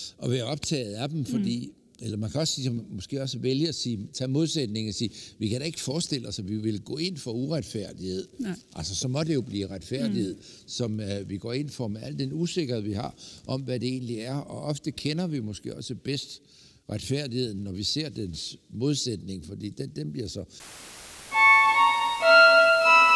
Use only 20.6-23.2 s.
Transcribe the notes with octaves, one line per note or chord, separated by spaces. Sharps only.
A5 C#6
A#5
E5 F6
B5 E6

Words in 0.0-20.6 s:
at være optaget af dem, fordi mm eller man kan også sige, måske også vælge at sige, tage modsætningen og sige, vi kan da ikke forestille os, at vi vil gå ind for uretfærdighed. Nej. Altså, så må det jo blive retfærdighed, mm. som uh, vi går ind for med al den usikkerhed, vi har om, hvad det egentlig er. Og ofte kender vi måske også bedst retfærdigheden, når vi ser dens modsætning, fordi den, den bliver så,